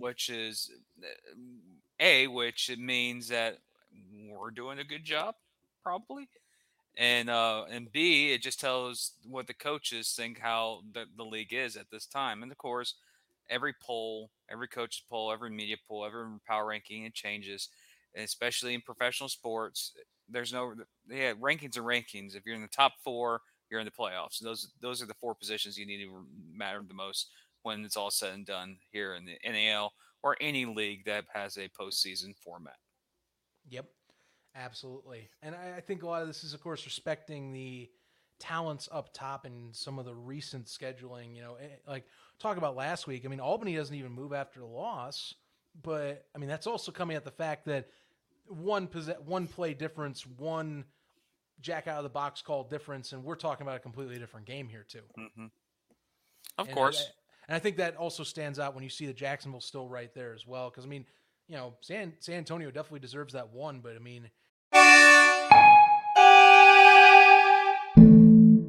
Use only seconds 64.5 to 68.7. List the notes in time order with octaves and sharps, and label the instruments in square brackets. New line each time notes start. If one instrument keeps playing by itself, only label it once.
[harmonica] D4 F#4
[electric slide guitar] G#5
[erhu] G4 [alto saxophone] F#5 [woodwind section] G#5
[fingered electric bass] E3 A3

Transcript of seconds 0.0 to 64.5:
which is a which it means that we're doing a good job probably. And uh, and B, it just tells what the coaches think how the, the league is at this time. And of course, every poll, every coach's poll, every media poll, every power ranking, it changes. And especially in professional sports, there's no yeah rankings are rankings. If you're in the top four, you're in the playoffs. Those those are the four positions you need to matter the most when it's all said and done here in the NAL or any league that has a postseason format. Yep. Absolutely. And I, I, think a lot of this is, of course, respecting the talents up top and some of the recent scheduling. You know, eh, like talk about last week. I mean, Albany doesn't even move after the loss, but I mean, that's also coming at the fact that one one play difference, one jack out of the box call difference, and we're talking about a completely different game here, too. Mm-hmm. Of and course. I, and I think that also stands out when you see the Jacksonville still right there as well. Because, I mean, you know, San San Antonio definitely deserves that one, but I mean,